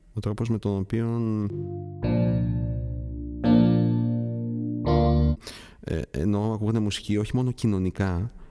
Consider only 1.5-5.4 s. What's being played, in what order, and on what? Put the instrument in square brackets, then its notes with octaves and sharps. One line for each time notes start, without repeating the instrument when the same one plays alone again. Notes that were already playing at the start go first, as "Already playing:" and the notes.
Already playing: [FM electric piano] G2 D3 F4
C2 A#2 F3 D4
A#2 F3 A#3 D4
D2 D3 A#3 D4 F4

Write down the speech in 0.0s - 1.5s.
ο τρόπος με τον οποίο